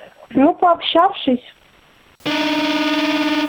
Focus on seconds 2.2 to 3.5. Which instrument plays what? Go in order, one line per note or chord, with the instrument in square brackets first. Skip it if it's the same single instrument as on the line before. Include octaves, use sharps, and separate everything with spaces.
[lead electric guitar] D4 D#4